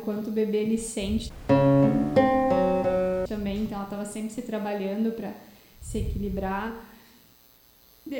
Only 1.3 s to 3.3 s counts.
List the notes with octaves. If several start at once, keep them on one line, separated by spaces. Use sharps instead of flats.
C#3
D2
C4
F#3
F#3